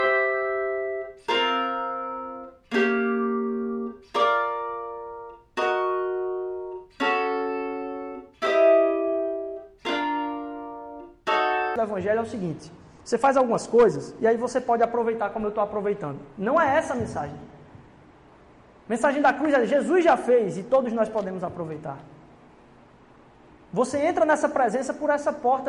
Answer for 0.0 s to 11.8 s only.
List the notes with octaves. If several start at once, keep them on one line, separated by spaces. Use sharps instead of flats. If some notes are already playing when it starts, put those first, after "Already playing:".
Already playing: G4 C5 E5 G5
C4 F4 A#4
A#3 C#4 E4 G4
F4 A#4 D5
F#4 A#4 D#5
C#4 F#4 A4
E4 G4 C5 D#5
D4 F4 A#4
D#4 F#4 A4 C#5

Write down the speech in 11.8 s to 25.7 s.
o Evangelho, é o seguinte: você faz algumas coisas e aí você pode aproveitar como eu estou aproveitando. Não é essa a mensagem. A mensagem da cruz é: Jesus já fez e todos nós podemos aproveitar. Você entra nessa presença por essa porta,